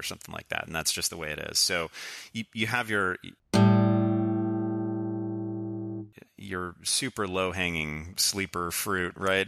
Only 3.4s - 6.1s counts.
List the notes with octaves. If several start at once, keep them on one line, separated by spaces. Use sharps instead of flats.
A2 G3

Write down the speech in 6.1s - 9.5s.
your super low hanging sleeper fruit right?